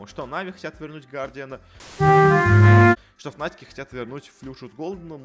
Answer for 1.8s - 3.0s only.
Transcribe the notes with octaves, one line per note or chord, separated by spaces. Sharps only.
D#3 G4
G3
F4
G#2
F4
A#3